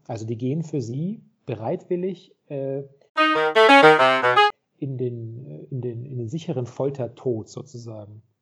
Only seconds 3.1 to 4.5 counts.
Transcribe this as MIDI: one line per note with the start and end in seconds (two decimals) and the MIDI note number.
3.18 3.32 63
3.35 3.48 51
3.56 3.69 57
3.69 3.81 61
3.82 3.92 51
3.99 4.17 48
4.22 4.32 47
4.36 4.46 68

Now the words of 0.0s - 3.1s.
Also die gehen für sie bereitwillig äh,